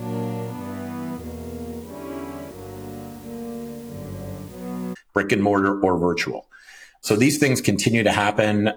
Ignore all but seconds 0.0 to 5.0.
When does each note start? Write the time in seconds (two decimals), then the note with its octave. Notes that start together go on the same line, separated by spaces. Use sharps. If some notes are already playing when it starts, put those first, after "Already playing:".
Already playing: A#2 F#3 A#3 D4
0.56 G2 E3 B3
1.22 E2 B2 A#3
1.88 E2 D3 G3 C#4 E4
2.54 G1 G2 D3 F#3 A#3
3.19 D2 D3 A#3
3.86 G1 F#2 D3
4.51 B1 B2 F#3 B3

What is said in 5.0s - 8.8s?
brick and mortar or virtual? So these things continue to happen.